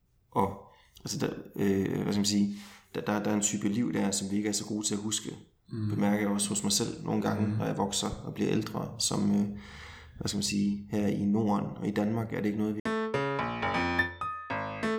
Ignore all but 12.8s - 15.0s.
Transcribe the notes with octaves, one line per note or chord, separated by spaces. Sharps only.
A3
C#3
A#1
F#1
F2
A6
D#6
G#1
A3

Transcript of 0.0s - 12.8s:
og altså der, øh, hvad skal man sige, der, der, der er en type liv der, som vi ikke er så gode til at huske. Mm. Bemærker jeg også hos mig selv nogle gange, mm. når jeg vokser og bliver ældre, som... Øh, hvad skal man sige, her i Norden og i Danmark er det ikke noget, vi